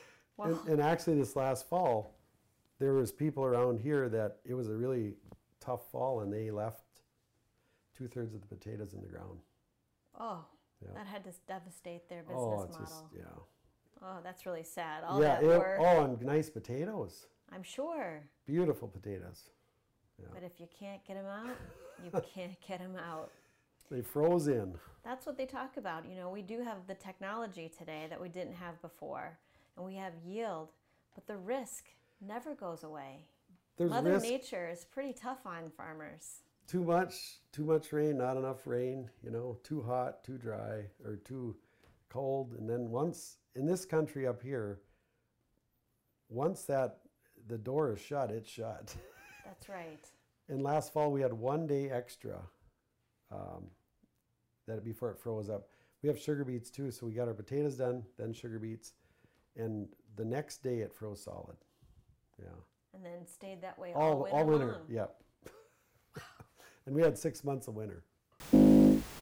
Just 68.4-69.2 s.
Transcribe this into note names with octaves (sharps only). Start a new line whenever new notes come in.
G#1